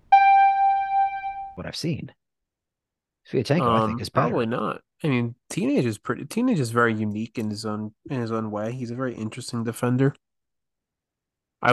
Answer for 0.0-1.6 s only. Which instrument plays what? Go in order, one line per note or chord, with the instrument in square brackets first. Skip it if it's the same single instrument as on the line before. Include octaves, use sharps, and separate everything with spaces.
[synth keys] G5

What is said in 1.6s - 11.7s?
what I've seen. Sviatchenko, I think, Um, is better. probably not. I mean, teenage is pretty. Teenage is very unique in his own in his own way. He's a very interesting defender. I